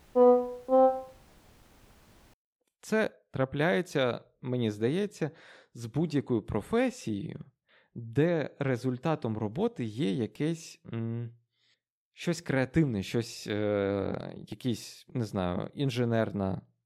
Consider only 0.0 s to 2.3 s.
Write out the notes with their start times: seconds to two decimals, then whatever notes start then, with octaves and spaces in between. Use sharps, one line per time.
0.16 B3
0.69 C4